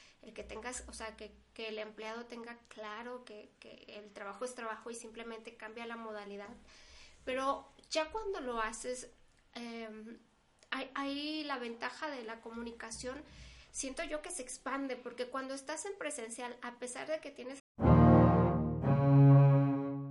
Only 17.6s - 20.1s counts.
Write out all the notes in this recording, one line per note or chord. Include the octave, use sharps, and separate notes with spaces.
D#2 A#2 D#3 F3
C#3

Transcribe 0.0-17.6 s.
el que tengas, o sea, que, que el empleado tenga claro que, que, el trabajo es trabajo y simplemente cambia la modalidad. Pero ya cuando lo haces, eh, hay, hay la ventaja de la comunicación siento yo que se expande, porque cuando estás en presencial, a pesar de que tienes